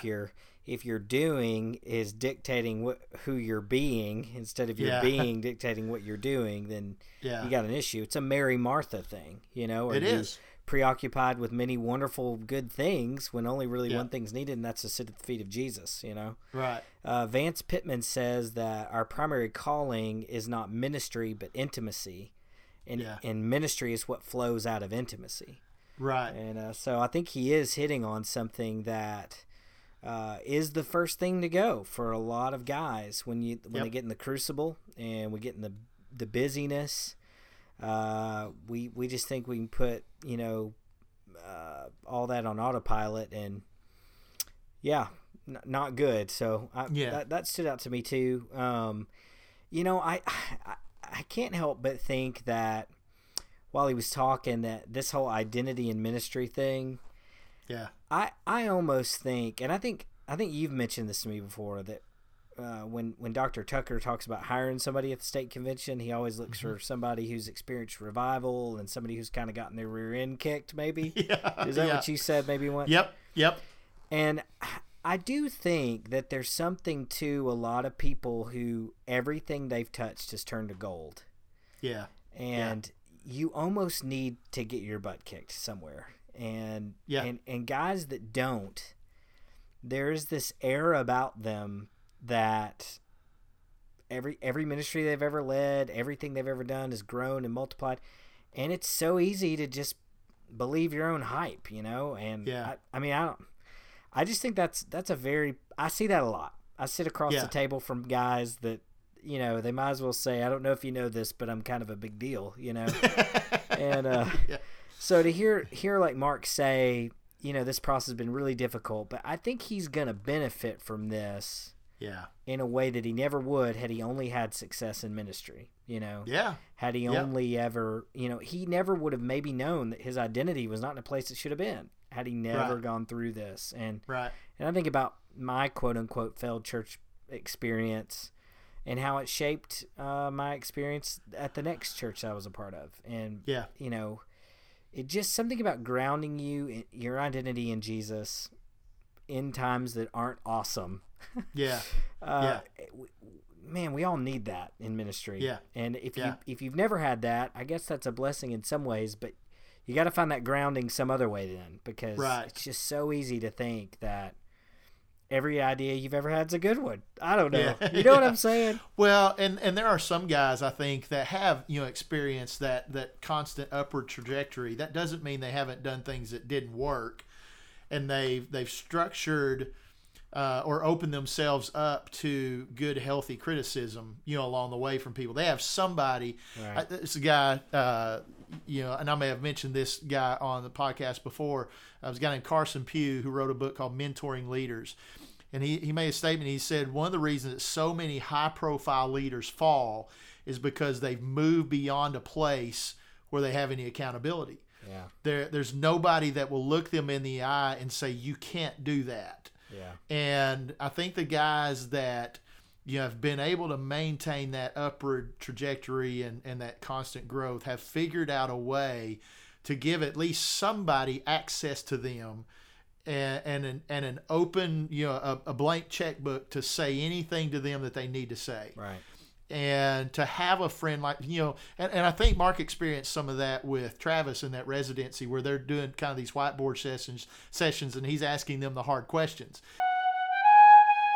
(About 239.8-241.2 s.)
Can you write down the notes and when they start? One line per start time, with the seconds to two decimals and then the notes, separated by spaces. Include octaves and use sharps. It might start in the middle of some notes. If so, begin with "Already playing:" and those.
Already playing: F#5
240.29 G5
240.43 G#5
240.86 G#5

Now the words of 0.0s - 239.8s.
if you're if your doing is dictating what who you're being instead of your yeah. being dictating what you're doing, then yeah. you got an issue. It's a Mary Martha thing, you know. It is preoccupied with many wonderful good things when only really yeah. one thing's needed, and that's to sit at the feet of Jesus. You know. Right. Uh, Vance Pitman says that our primary calling is not ministry but intimacy, and yeah. and ministry is what flows out of intimacy. Right. And uh, so I think he is hitting on something that uh, is the first thing to go for a lot of guys when you when yep. they get in the crucible and we get in the the busyness. Uh, we we just think we can put you know uh, all that on autopilot and yeah, n- not good. So I, yeah, that, that stood out to me too. Um, you know, I, I I can't help but think that while he was talking that this whole identity and ministry thing yeah. I I almost think, and I think I think you've mentioned this to me before that uh, when when Dr. Tucker talks about hiring somebody at the state convention, he always looks mm-hmm. for somebody who's experienced revival and somebody who's kind of gotten their rear end kicked. Maybe yeah, is that yeah. what you said? Maybe once. Yep. Yep. And I do think that there's something to a lot of people who everything they've touched has turned to gold. Yeah. And yeah. you almost need to get your butt kicked somewhere and yeah. and and guys that don't there's this air about them that every every ministry they've ever led everything they've ever done has grown and multiplied and it's so easy to just believe your own hype, you know. And Yeah. I, I mean, I don't. I just think that's that's a very. I see that a lot. I sit across Yeah. the table from guys that, you know, they might as well say, "I don't know if you know this, but I'm kind of a big deal," you know. and uh, Yeah. So to hear hear like Mark say, you know, this process has been really difficult, but I think he's gonna benefit from this Yeah. in a way that he never would had he only had success in ministry. You know, Yeah. had he Yeah. only ever, you know, he never would have maybe known that his identity was not in a place it should have been had he never Right. gone through this. And Right. and I think about my quote unquote failed church experience and how it shaped uh, my experience at the next church I was a part of. And Yeah. you know, it just something about grounding you in your identity in Jesus in times that aren't awesome. Yeah. Uh, w- Man, we all need that in ministry. Yeah. And if Yeah. you if you've never had that, I guess that's a blessing in some ways, but you got to find that grounding some other way then because Right. it's just so easy to think that every idea you've ever had is a good one. I don't know. Yeah. You know what I'm saying? Well, and and there are some guys I think that have you know experienced that that constant upward trajectory. That doesn't mean they haven't done things that didn't work, and they've they've structured uh, or open themselves up to good, healthy criticism. You know, along the way from people. They have somebody. Right. I, it's a guy. Uh, you know, and I may have mentioned this guy on the podcast before. Uh, it was a guy named Carson Pue who wrote a book called Mentoring Leaders. And he, he made a statement. He said one of the reasons that so many high profile leaders fall is because they've moved beyond a place where they have any accountability. Yeah. There, there's nobody that will look them in the eye and say, you can't do that. Yeah. And I think the guys that you know, have been able to maintain that upward trajectory and, and that constant growth have figured out a way to give at least somebody access to them and, and an and an open you know a, a blank checkbook to say anything to them that they need to say Right. And to have a friend like you know and, and i think mark experienced some of that with travis in that residency where they're doing kind of these whiteboard sessions sessions and he's asking them the hard questions.